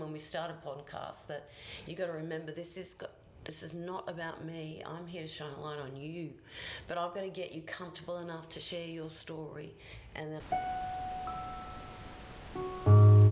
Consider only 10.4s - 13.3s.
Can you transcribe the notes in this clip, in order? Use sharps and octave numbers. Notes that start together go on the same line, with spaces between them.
F#5
E6
F#4
G#2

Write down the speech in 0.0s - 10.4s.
when we start a podcast that you got to remember this is this is not about me. I'm here to shine a light on you. But I've got to get you comfortable enough to share your story. And then